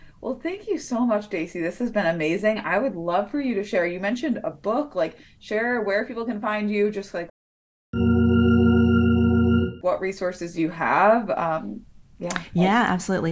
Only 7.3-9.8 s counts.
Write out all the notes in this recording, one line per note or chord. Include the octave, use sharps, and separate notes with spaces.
F2 A#2 F#3 A#3 F6